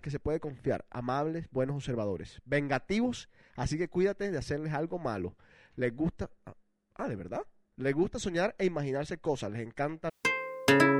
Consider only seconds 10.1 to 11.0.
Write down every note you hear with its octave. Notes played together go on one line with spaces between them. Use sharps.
C5
C#3
E4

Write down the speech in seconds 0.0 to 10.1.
que se puede confiar, amables, buenos observadores, vengativos, así que cuídate de hacerles algo malo. Les gusta... Ah, ¿de verdad? Les gusta soñar e imaginarse cosas, les encanta